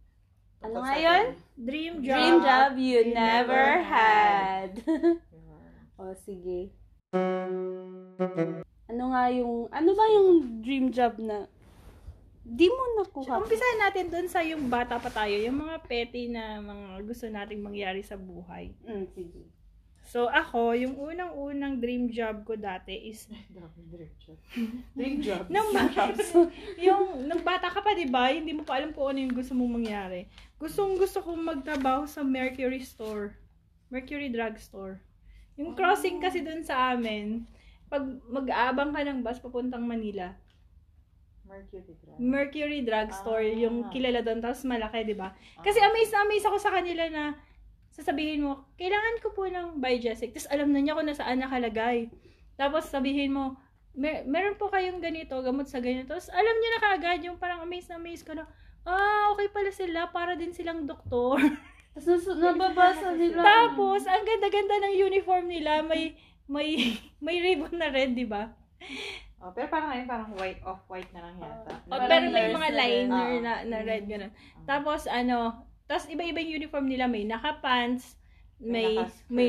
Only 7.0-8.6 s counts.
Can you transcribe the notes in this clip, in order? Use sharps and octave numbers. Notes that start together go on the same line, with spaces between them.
F#3
F#3
E3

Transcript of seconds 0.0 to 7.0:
ano nga yun? Dream job. Dream job you you never never had. Yun. o, sige.